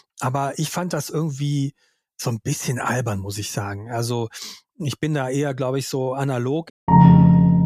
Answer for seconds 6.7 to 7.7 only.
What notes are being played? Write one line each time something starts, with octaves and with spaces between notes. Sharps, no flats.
F1 F2 C#3 A#5